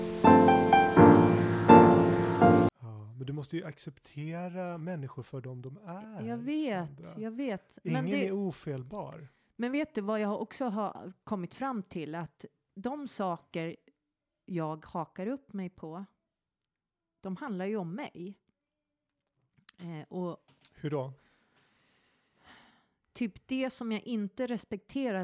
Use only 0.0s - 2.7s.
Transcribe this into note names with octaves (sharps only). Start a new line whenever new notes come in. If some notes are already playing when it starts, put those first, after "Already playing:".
Already playing: F3 A3
G2 F3 A3 C4 A5
G5
G5
A1 G2 F3 A#3 D4
A1 G2 F3 A#3 D4 A5
A1 G2 F3 A#3 F5